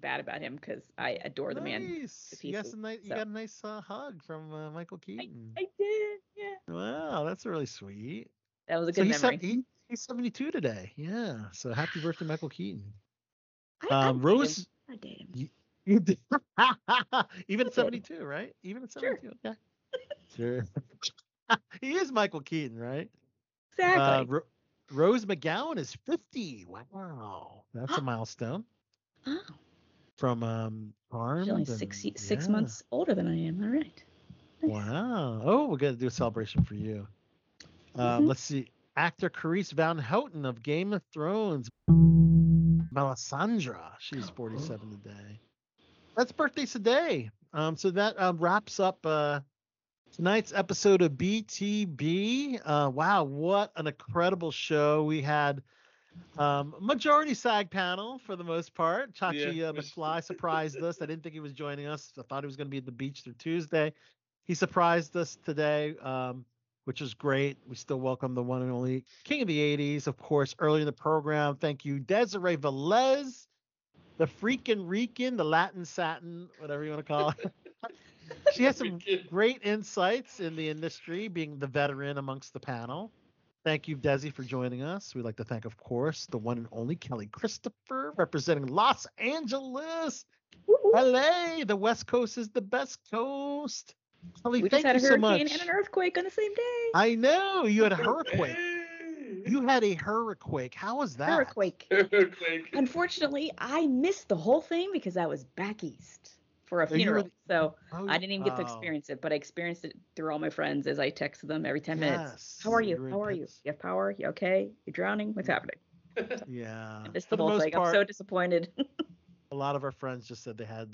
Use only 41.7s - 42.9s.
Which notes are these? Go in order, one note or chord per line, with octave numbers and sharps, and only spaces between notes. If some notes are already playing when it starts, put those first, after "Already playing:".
D2 E3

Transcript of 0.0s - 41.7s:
bad about him because I adore the man. Nice. to You got pieces, some nice. You got a nice uh, hug from uh, Michael Keaton. I did, yeah. wow, that's really sweet. That was a good he's, memory. sev- he, he's 72 today. Yeah. So happy birthday, Michael Keaton. I, I'd Um, Rose. I'd date him. You, you did. Even at 72, right? Even at Sure. 72. Okay. Sure. he is Michael Keaton, right? Exactly. Uh, Ro- Rose McGowan is 50. Wow. That's a milestone oh, from um Charmed. she's only and- six ye- six yeah. months older than I am. All right. Nice. Wow. Oh, we're gonna do a celebration for you. Um, Mhm. Let's see. Actor Carice Van Houten of Game of Thrones,